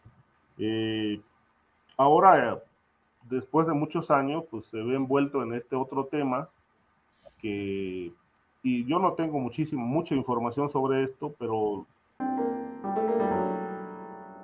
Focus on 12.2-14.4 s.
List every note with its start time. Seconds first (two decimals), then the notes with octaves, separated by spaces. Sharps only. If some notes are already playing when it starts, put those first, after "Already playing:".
Already playing: C4 D4
12.37 A#3
12.84 G3
12.96 A3
13.08 A#3
13.20 G3
13.31 F#3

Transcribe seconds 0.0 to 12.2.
Eh, ahora, después de muchos años, pues se ve envuelto en este otro tema que, y yo no tengo muchísimo, mucha información sobre esto, pero,